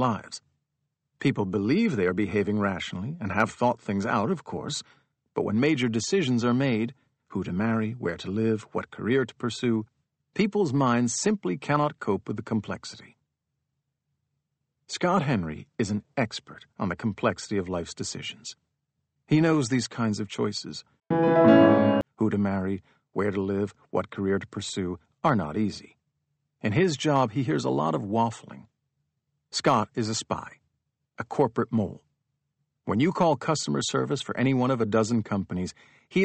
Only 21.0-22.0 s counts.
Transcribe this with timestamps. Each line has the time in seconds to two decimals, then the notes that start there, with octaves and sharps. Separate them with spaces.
21.10 E3
21.23 E3 B4
21.35 E4
21.44 A2 C#4
21.61 G#2